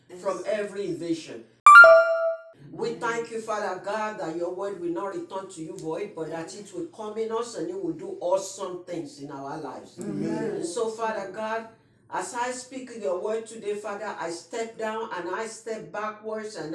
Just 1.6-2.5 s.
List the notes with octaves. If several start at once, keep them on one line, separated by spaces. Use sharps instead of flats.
D6
F6
E5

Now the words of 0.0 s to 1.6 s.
from every invasion.